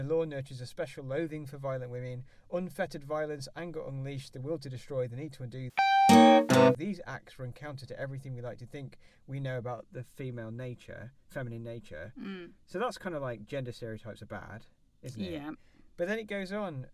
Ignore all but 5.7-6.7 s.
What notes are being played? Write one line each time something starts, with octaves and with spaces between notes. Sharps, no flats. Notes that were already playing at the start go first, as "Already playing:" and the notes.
G5
A#3 D#4 C#5
G#2 C3 B3